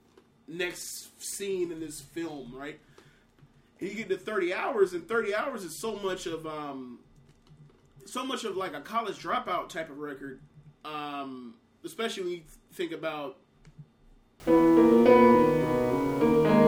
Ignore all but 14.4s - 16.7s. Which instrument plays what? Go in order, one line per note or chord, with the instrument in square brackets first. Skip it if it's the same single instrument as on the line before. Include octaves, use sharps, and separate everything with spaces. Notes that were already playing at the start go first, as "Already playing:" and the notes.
[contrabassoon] E3 [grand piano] B3
[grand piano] A#3
[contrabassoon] A#2
[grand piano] B3
[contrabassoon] D#3
B2
C#3
[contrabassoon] D#3 [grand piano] A#3
[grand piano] G#3
A#3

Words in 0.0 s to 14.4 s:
next scene in this film, right? And you get to 30 hours, and 30 hours is so much of um, so much of like a college dropout type of record, um, especially when you think about